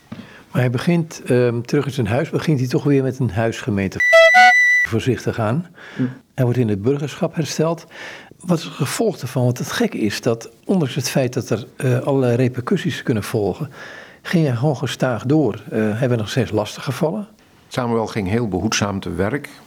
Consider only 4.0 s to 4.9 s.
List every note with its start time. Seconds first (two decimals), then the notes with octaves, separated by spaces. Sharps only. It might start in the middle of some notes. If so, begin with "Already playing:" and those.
Already playing: B6
4.13 E5
4.34 F#5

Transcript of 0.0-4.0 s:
Maar hij begint ehm, terug in zijn huis, begint hij toch weer met een huisgemeente